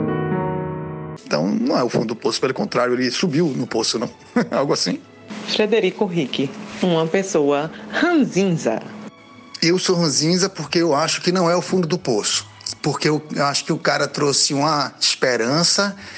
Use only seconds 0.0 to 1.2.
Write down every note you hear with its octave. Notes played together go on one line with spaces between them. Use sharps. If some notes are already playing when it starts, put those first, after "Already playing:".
Already playing: A2 D#3 B3
F#4
F#3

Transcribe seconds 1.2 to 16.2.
Então, não é o fundo do poço, pelo contrário, ele subiu no poço, não? Algo assim. Frederico Rick, uma pessoa ranzinza. Eu sou ranzinza porque eu acho que não é o fundo do poço porque eu acho que o cara trouxe uma esperança